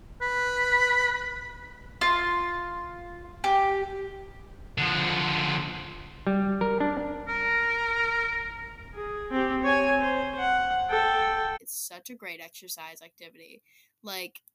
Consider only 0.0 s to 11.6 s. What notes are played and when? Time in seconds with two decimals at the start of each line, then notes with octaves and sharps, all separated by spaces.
0.21 B4
2.01 F4
3.44 G4
4.78 D3 F3
6.27 G3
6.61 A#4
6.80 D4
7.28 A#4
8.94 G#4
9.31 C4 G4
9.63 C#5 G#5
10.01 C5
10.39 F#5
10.90 A4 G5